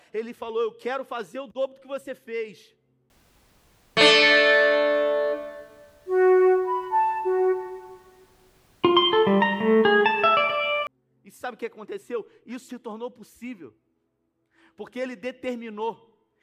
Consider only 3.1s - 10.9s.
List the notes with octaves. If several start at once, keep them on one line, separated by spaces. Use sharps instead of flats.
A3 D4
F#4
B5
A5
F#4
F4
C6
A4
G3
A#5
A3
G#4
A5
E5
D5
D5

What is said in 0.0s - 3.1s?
Ele falou: Eu quero fazer o dobro do que você fez.